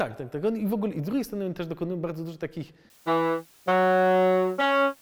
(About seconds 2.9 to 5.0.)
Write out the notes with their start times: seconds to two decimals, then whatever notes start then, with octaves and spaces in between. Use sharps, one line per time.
3.06 E3
3.67 F#3
4.58 C#4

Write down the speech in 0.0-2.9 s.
tak, tak, tak. I w ogóle, i z drugiej strony oni też dokonują bardzo dużo takich